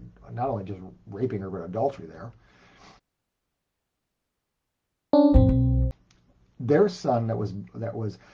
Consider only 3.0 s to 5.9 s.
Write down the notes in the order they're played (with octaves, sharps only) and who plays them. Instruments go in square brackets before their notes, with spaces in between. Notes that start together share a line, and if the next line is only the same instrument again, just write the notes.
[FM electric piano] C#4 D4
[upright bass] F2 A2 [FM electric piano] C4
[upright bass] B1